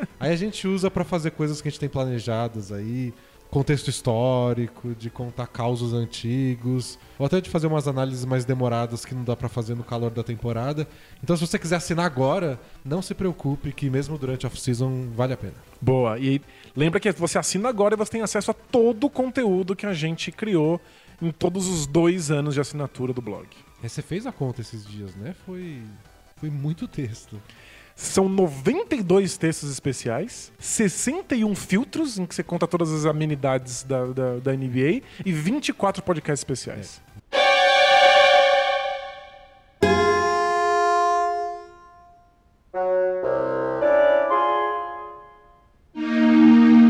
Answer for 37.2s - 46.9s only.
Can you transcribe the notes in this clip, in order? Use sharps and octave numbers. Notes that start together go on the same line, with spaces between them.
C#5 D5 F#5 G5 C#6
F4 G#4
F#3
C2
C#4 D4 E4 D5
F4 G#4 C6
A#3 D#4